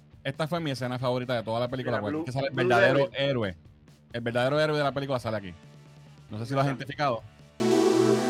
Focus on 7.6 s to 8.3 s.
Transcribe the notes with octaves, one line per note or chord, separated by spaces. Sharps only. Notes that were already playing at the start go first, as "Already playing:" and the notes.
Already playing: B2 A3 E4 F#4
G4